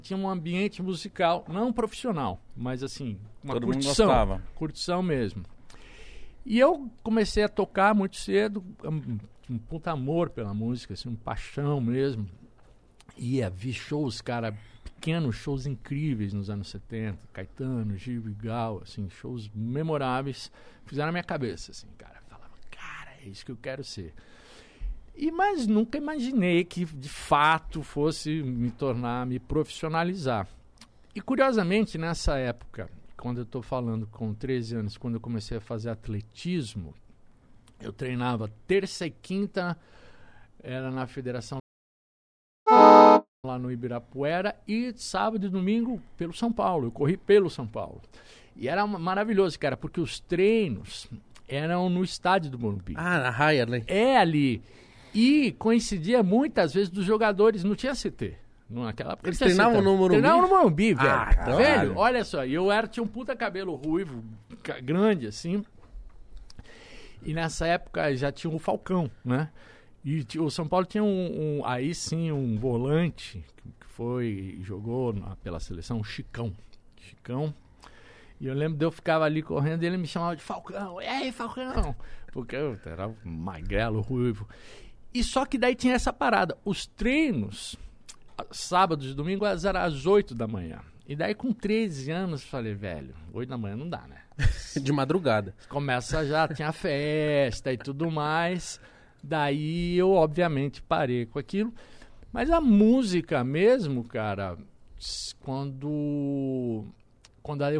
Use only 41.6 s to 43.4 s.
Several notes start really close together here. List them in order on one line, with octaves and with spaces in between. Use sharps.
A4 B3 G#3 D#4